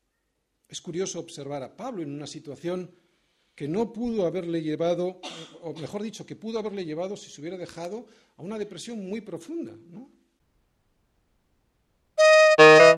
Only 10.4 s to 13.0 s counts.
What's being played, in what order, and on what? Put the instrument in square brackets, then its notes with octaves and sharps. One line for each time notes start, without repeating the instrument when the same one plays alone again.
[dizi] D#5
[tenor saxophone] D#3 [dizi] D#5
[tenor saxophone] E3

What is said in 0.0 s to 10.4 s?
Es curioso observar a Pablo en una situación que no pudo haberle llevado, o mejor dicho, que pudo haberle llevado si se hubiera dejado a una depresión muy profunda, ¿no?